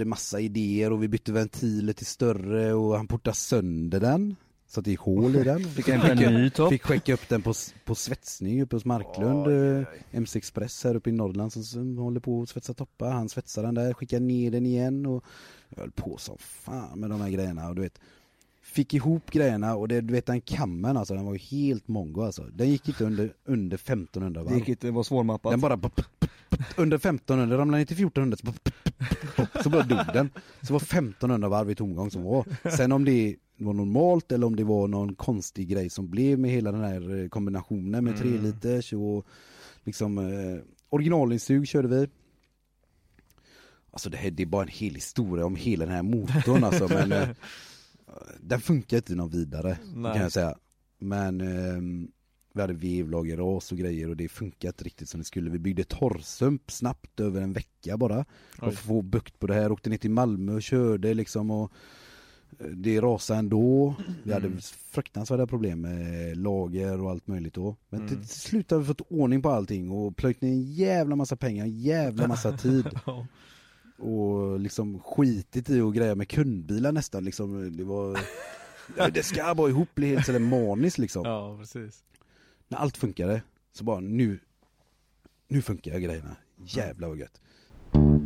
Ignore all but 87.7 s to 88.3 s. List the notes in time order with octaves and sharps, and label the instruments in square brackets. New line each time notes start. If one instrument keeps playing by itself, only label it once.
[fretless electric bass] D2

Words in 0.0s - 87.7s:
massa idéer och vi bytte ventiler till större och han portade sönder den. Så att det gick hål i den. Fick en ny topp. Fick skicka upp den på, på svetsning uppe hos Marklund eh, MC Express här uppe i Norrland som, som håller på att svetsa toppar. Han svetsar den där, skickar ner den igen och Jag höll på som fan med de här grejerna. Och du vet Fick ihop grejerna och det, du vet den kammen alltså, den var ju helt mongo alltså. Den gick inte under, under 1500 varv. Det gick inte, det var svårmappat. den bara under 1500, ramlade ner till 1400 så, pop, så bara dog den. Så var 1500 varv i tomgång som var. Sen om det var normalt eller om det var någon konstig grej som blev med hela den här eh, kombinationen med 3 liters och liksom eh, originalinsug körde vi. Alltså det här det är bara en hel historia om hela den här motorn alltså men eh, Den funkar inte någon vidare Nej. kan jag säga. Men ehm, vi hade vevlager, ras och grejer och det funkar inte riktigt som det skulle. Vi byggde torrsump snabbt över en vecka bara. Att få bukt på det här. Åkte ner till Malmö och körde liksom och eh, det rasade ändå. Vi hade fruktansvärda problem med lager och allt möjligt då. Men till till slut har vi fått ordning på allting och plöjt ner en jävla massa pengar, en jävla massa tid. Ja. Och liksom skitit i att greja med kundbilar nästan liksom. Det var det ska bara ihop bli helt sådär maniskt liksom. ja, precis När allt funkade, så bara nu, nu funkar grejerna. Jävlar vad gött.